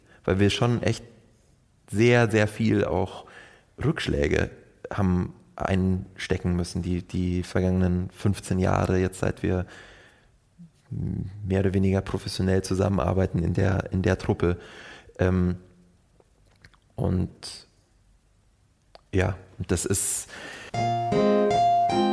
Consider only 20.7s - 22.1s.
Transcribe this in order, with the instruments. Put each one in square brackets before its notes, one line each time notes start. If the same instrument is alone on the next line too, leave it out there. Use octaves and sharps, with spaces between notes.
[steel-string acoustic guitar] A#2 F5
G#3 C4 F4
A#2 F5
G#3 C4 F4 G5